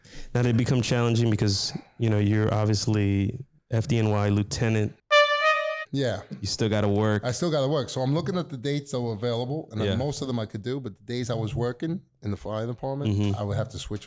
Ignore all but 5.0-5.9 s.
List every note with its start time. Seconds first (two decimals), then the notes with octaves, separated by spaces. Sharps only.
5.12 D5
5.42 D#5